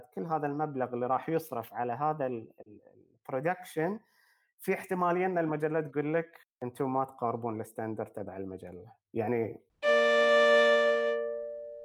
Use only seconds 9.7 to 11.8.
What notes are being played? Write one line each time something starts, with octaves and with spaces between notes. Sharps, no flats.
A#3 D5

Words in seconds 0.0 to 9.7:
كل هذا المبلغ اللي راح يصرف على هذا ال production في احتماليه إن المجلة تقول لك أنتم ما تقاربون ال standard تبع المجلة. يعني